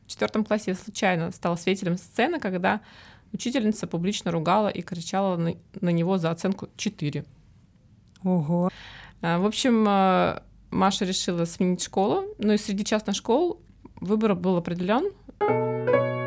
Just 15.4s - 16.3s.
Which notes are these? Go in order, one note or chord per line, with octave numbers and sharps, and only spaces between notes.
G#4
B2 A4
B4
B2 C#5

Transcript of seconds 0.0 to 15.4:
В четвертом классе я случайно стала свидетелем сцены, когда учительница публично ругала и кричала на, на него за оценку 4. Ого. Э, в общем, э, Маша решила сменить школу, но и среди частных школ выбор был определен,